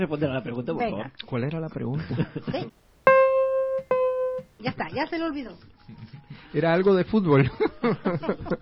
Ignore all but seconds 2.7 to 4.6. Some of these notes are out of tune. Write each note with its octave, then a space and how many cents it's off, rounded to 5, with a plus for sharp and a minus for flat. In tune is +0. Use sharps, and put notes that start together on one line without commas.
C5 +20
C5 -40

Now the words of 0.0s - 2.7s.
responder a la pregunta, por Venga. favor? ¿Cuál era la pregunta? Sí,